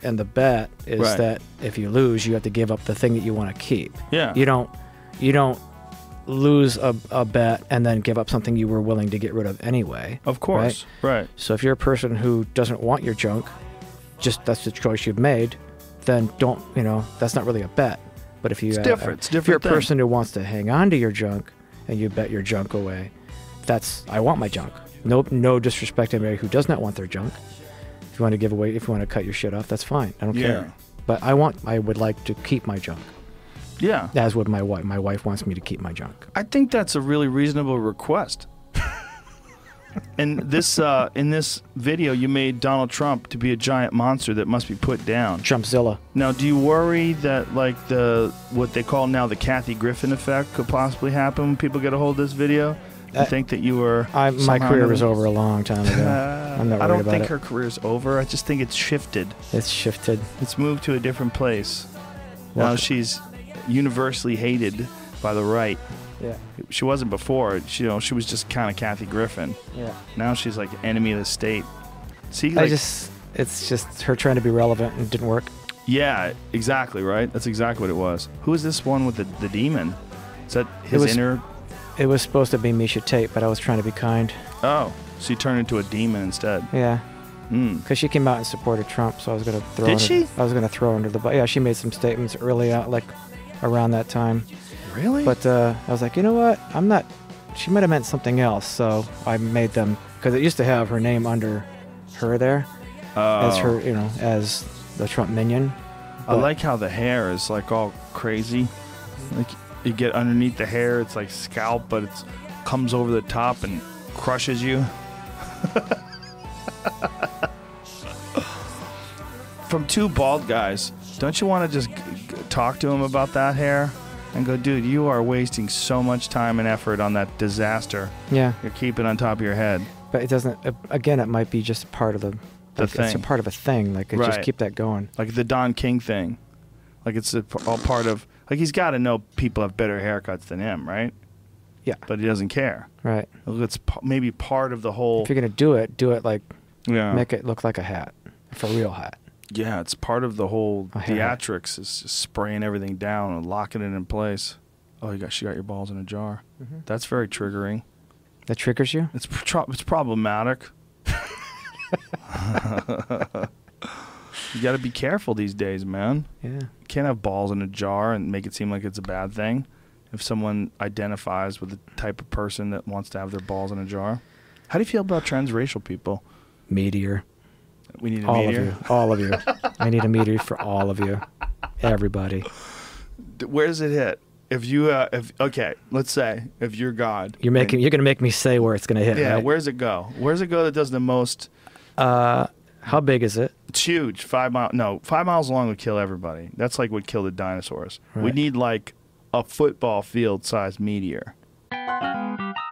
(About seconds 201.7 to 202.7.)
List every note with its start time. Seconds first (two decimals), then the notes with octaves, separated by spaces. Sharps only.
201.72 B3 G5
201.87 F#5 C6 F#6
202.01 F#3 C#4 F#4 F5 G5 F6
202.14 G#3 B3
202.39 G3 G4
202.56 A#5 D#6 E6